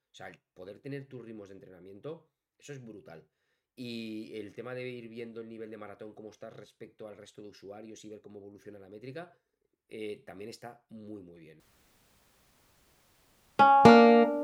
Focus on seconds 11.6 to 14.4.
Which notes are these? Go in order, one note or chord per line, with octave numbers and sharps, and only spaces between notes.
C#4
A#3 D4 A#4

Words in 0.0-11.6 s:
O sea, el poder tener tus ritmos de entrenamiento, eso es brutal. Y el tema de ir viendo el nivel de maratón, cómo estás respecto al resto de usuarios y ver cómo evoluciona la métrica, eh, también está muy, muy bien.